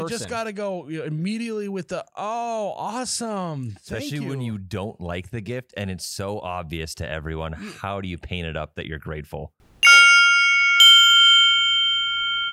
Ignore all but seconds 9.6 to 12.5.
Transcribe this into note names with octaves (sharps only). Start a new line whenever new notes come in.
F6 C#7 F7
G7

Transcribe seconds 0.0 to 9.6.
You just got to go immediately with the oh, awesome. Thank Especially when you don't like the gift and it's so obvious to everyone. How do you paint it up that you're grateful?